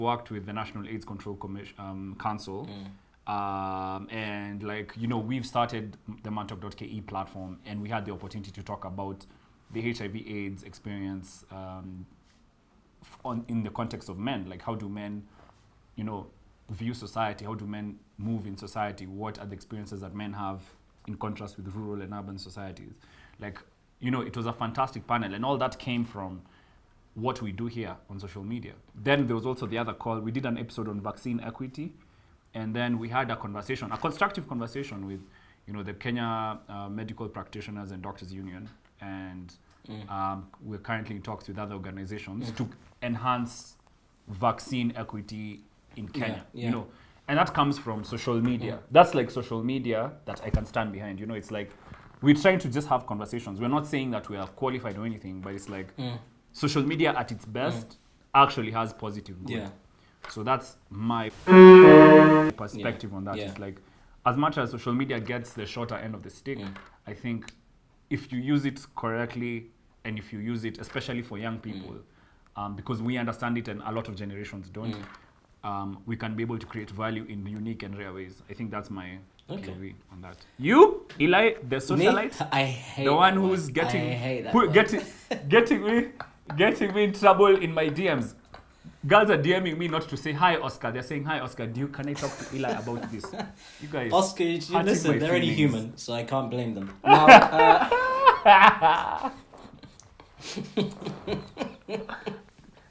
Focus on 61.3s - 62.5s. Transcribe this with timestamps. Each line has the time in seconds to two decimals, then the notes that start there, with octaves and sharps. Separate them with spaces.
61.48 F#3
61.85 D#3